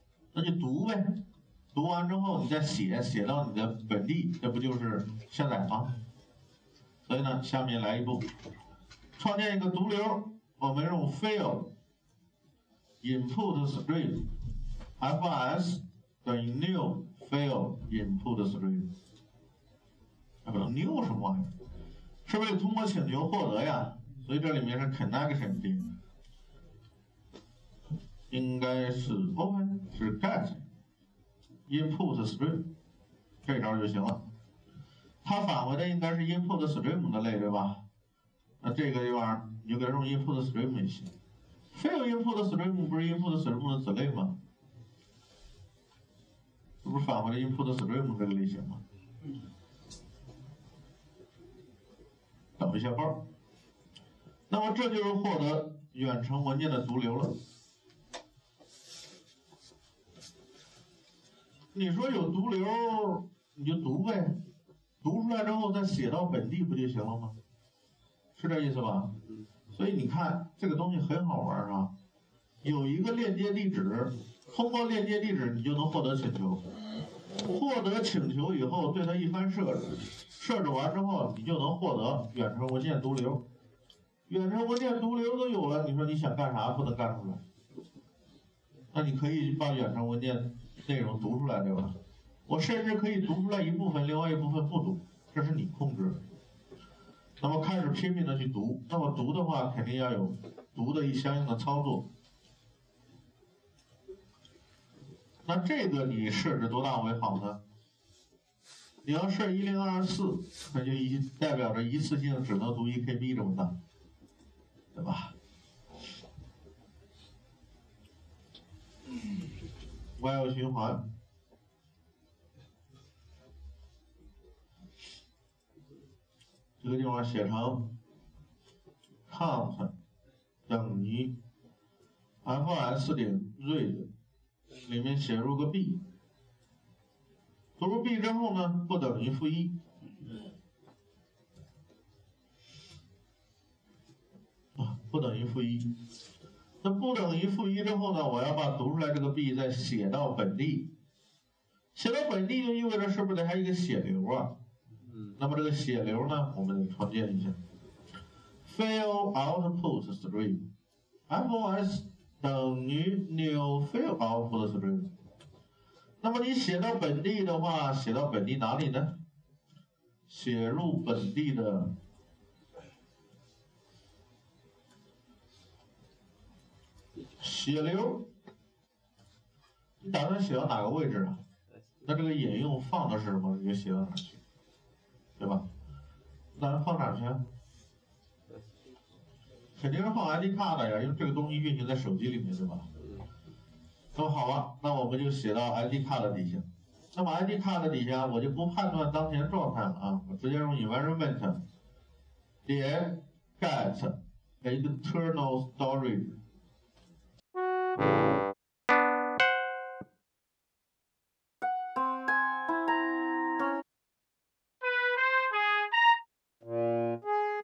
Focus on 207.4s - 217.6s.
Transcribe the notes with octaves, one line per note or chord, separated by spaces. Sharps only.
F#4
A1 G2 C#3
B3 D4
C5 F#5
F#5
C4
G#5
E4
A#5
C#4
B4
C5
G#4
A#5
A#2
G#4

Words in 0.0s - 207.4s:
那就读呗。读完之后，你再写，写到你的本地，这不就是下载吗？所以呢，下面来一步，创建一个读流，我们用 file input stream fs 等于 new file input stream。啊，不，new 什么玩意儿？是不是通过请求获得呀？所以这里面是 connection 的，应该是 open 是 get input stream 这招就行了。它返回的应该是 input stream 的类，对吧？那这个地方你就给它用 input stream 就行。非有 input stream 不是 input stream 的子类吗？这不是返回的 input stream 这个类型吗？等一下包。那么这就是获得远程文件的毒瘤了。你说有毒瘤，你就读呗，读出来之后再写到本地不就行了吗？是这意思吧？所以你看这个东西很好玩啊，有一个链接地址，通过链接地址你就能获得请求，获得请求以后对它一番设置，设置完之后你就能获得远程文件读流。远程文件读流都有了，你说你想干啥不能干出来？那你可以把远程文件内容读出来，对吧？我甚至可以读出来一部分，另外一部分不读，这是你控制。那么开始拼命的去读，那么读的话肯定要有读的一相应的操作。那这个你设置多大为好呢？你要设一零二四，那就一代表着一次性只能读一 KB 这么大。对吧？while 循环，这个地方写成 count 等于 fs 点 read，里面写入个 b，读入 b 之后呢，不等于负一。不等于负一，那不等于负一之后呢？我要把读出来这个 b 再写到本地，写到本地就意味着是不是得还有一个写流啊？嗯。那么这个写流呢，我们得创建一下，file output stream，fos 等于 new file output stream。那么你写到本地的话，写到本地哪里呢？写入本地的。血流，你打算写到哪个位置啊？那这个引用放的是什么？你就写到哪去，对吧？那放哪去？肯定是放 ID card 的呀，因为这个东西运行在手机里面，对吧？那么好了，那我们就写到 ID card 底下。那么 ID card 底下，我就不判断当前状态了啊，我直接用 environment 点 get external storage。